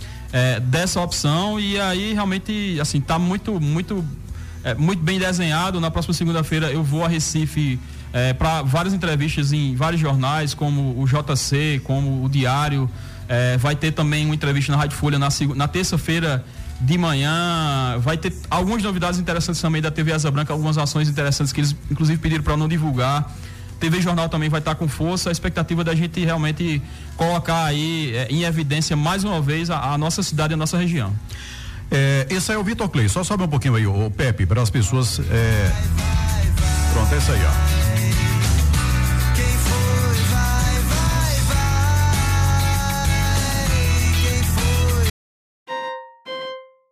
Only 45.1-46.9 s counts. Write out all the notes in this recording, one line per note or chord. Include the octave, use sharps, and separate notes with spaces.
C5 A#5
C5 C6